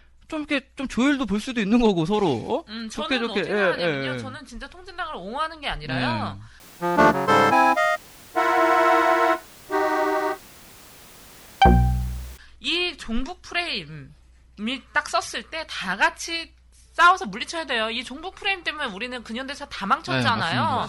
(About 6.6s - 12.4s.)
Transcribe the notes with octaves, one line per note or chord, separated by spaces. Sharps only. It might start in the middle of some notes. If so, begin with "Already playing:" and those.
F3
D#2 F3 A3 D4
C#3 F#3
G#2 C#3 G3 A4 C5 C6
C4 E4 G#5
D#5 F5
E4 F4 A#4 E5 F#5
D#4 F#4 G4
B1 G5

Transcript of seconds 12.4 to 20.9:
이 종북 프레임이 딱 썼을 때 다 같이 싸워서 물리쳐야 돼요. 이 종북 프레임 때문에 우리는 근현대사 다 망쳤잖아요.